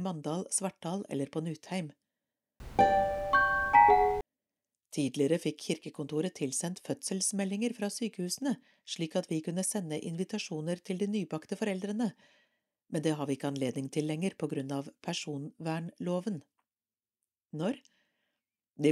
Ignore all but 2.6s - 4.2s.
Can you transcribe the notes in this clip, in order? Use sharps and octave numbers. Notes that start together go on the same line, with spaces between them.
D5 G5
C#6 G6
G#5 A#5 B6
G#4 F#5